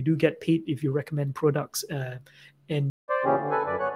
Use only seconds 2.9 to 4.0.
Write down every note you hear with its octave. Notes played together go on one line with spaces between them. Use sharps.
C5 D5
A#2 C#3 E3 C#4 G4 G#4
D3
A4 B4 G#5
F#2 B4 D5
B3 C#5 F#6